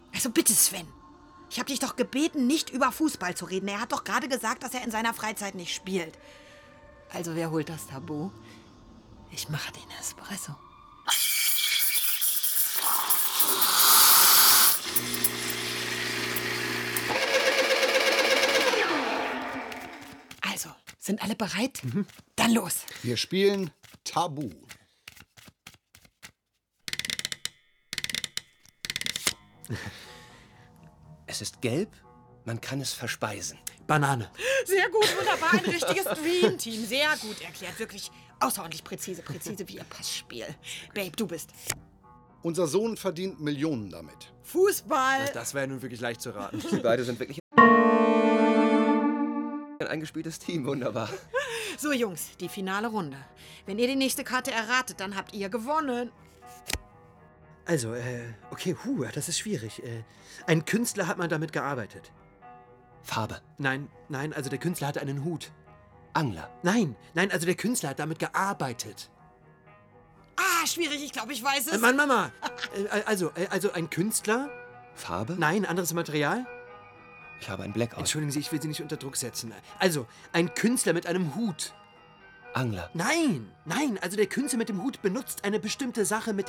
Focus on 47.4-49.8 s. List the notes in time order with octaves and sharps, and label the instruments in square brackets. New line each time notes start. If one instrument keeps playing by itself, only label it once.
[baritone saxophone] A3 [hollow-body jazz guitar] A#3 [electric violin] D4 [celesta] C6 C#6 A#6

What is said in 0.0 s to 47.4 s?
Also bitte, Sven. Ich habe dich doch gebeten, nicht über Fußball zu reden. Er hat doch gerade gesagt, dass er in seiner Freizeit nicht spielt. Also wer holt das Tabu? Ich mache den Espresso. Also, sind alle bereit? Dann los. Wir spielen Tabu. Es ist gelb, man kann es verspeisen. Banane. Sehr gut, wunderbar. Ein richtiges Dream-Team. Sehr gut erklärt. Wirklich außerordentlich präzise, präzise wie ihr Passspiel. Babe, du bist Unser Sohn verdient Millionen damit. Fußball. Das wäre nun wirklich leicht zu raten. Sie beide sind wirklich